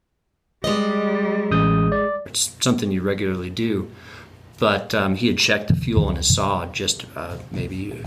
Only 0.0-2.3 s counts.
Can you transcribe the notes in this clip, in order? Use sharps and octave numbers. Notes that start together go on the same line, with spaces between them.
G3 G#3 D#5
A1 D#6 G6
D5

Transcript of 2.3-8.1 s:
It's something you regularly do, but um, he had checked the fuel on his saw just uh, maybe